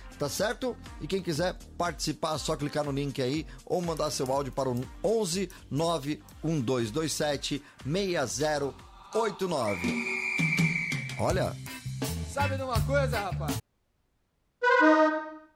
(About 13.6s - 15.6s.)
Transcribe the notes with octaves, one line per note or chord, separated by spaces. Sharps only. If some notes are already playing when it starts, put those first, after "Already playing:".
B4
C5
B4
D#4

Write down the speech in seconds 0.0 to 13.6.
tá certo? E quem quiser participar, é só clicar no link aí ou mandar seu áudio para o 11 91227 6089. Olha, Sabe de uma coisa, rapaz?